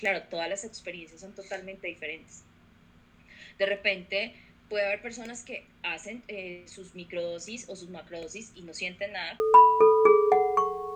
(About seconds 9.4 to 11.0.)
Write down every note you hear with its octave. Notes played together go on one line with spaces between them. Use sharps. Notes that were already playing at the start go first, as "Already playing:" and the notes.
Already playing: A4
B5
A4
G#4
F#5
C#6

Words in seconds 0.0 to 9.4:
Claro, todas las experiencias son totalmente diferentes. De repente puede haber personas que hacen eh, sus microdosis o sus macrodosis y no sienten nada,